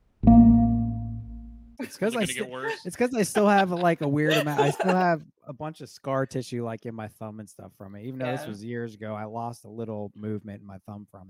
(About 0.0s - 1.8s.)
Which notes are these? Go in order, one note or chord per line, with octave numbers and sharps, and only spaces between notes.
A1 A#3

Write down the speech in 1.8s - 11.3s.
It's because I gonna get worse? it's because I still have like a weird amount. I still have a bunch of scar tissue like in my thumb and stuff from it. Even though this was years ago, I lost a little movement in my thumb from